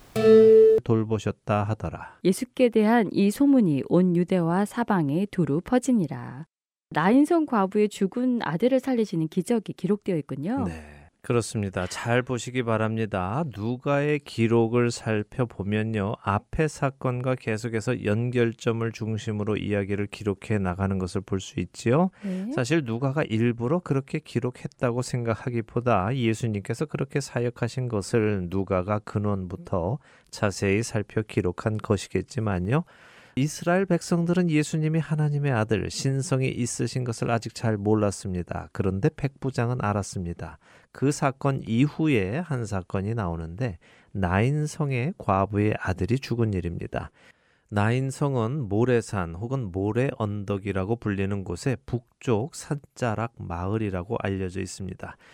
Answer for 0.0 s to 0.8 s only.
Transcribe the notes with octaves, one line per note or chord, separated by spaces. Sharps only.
A3